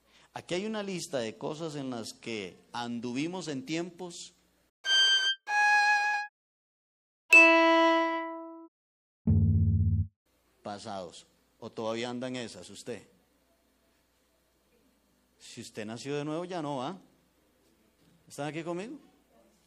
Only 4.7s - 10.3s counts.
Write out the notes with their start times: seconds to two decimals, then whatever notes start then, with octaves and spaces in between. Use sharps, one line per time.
4.87 G6
5.50 G#5
7.33 E4 E7
9.27 E2 G2 D#3 A3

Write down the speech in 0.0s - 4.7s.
Aquí hay una lista de cosas en las que anduvimos en tiempos